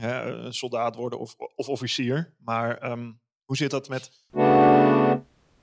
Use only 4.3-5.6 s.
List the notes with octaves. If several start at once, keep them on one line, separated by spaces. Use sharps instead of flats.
C#3 A3 B3 D4 F#4